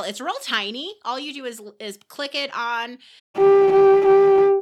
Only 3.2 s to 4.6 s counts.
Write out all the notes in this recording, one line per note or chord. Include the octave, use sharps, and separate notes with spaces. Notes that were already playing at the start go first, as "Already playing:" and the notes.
G4
G4
G4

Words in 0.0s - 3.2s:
It's real tiny. All you do is is click it on